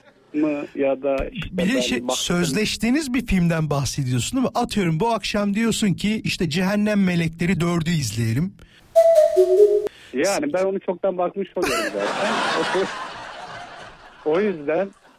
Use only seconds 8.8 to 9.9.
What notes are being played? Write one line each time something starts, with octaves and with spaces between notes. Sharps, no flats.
E5
D#5
F#4
G#4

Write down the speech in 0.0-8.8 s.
mı ya da işte Bir de şey, baktım. sözleştiğiniz bir filmden bahsediyorsun değil mi? Atıyorum bu akşam diyorsun ki işte Cehennem Melekleri dördü izleyelim.